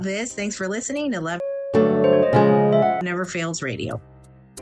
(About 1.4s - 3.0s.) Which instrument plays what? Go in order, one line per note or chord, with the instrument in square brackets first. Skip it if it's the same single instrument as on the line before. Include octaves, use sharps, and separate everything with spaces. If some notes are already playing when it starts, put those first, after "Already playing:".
Already playing: [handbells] C#5
[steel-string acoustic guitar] G2 D3 F#3 A3
[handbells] C5
C#5
D#5
[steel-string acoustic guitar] C#3 F3 G#3
[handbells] E5
F#5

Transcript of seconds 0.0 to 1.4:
this. Thanks for listening to Love